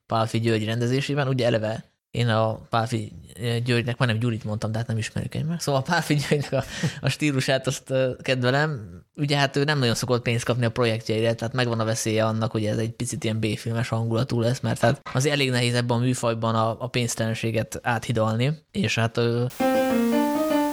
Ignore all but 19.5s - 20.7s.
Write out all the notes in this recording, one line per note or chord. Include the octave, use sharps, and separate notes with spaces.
C4
C4
A#3
D4
D#4
D4